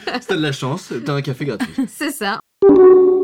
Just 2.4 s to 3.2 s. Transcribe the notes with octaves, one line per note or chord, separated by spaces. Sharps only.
G4
D4
F#4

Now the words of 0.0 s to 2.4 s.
si t'as de la chance, t'as un café gratuit. C'est ça.